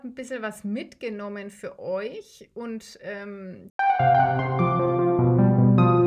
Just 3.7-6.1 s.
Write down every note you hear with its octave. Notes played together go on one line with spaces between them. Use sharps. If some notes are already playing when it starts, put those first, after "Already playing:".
G5
F#5
C3 F5
G5
C3 F#5
C3 C6
F3 D6
F3
F3
B2
G3
B2
F3 D#6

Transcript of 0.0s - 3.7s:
ein bisschen was mitgenommen für euch und ähm,